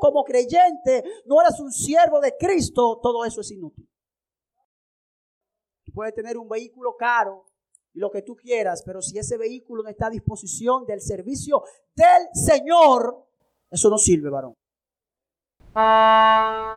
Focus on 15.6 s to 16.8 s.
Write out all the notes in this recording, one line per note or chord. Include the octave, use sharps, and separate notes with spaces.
A3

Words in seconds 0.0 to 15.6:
como creyente no eres un siervo de Cristo, todo eso es inútil. Tú puedes tener un vehículo caro y lo que tú quieras, pero si ese vehículo no está a disposición del servicio del Señor, eso no sirve, varón.